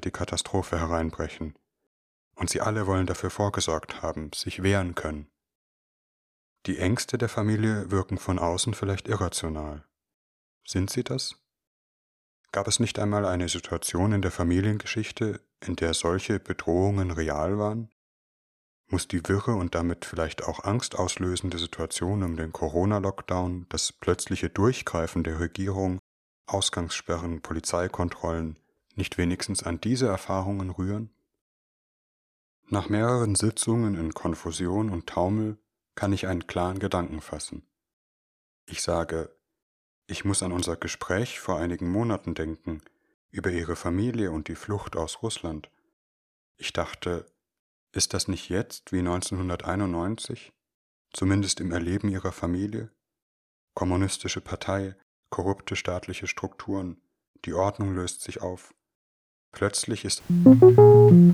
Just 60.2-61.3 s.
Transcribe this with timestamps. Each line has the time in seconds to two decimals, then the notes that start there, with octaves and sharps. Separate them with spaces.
60.30 F3
60.45 A#2 C4
60.62 A#2 F#4
60.78 A#2 G#4
60.94 A#2
61.11 F3